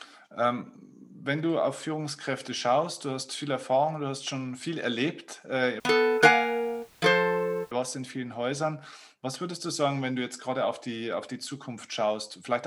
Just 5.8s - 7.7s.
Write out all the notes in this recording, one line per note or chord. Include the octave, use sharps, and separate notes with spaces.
B3 A4
A#3 A#4 F5 F#5 G#5
F3 A4 C5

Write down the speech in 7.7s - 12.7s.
warst in vielen Häusern. Was würdest du sagen, wenn du jetzt gerade auf die, auf die Zukunft schaust, vielleicht